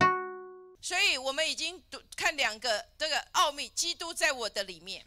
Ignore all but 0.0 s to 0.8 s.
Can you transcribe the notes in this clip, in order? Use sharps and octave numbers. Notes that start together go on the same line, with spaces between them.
F#4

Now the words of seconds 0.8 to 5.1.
所以我们已经读看两个这个奥秘，基督在我的里面。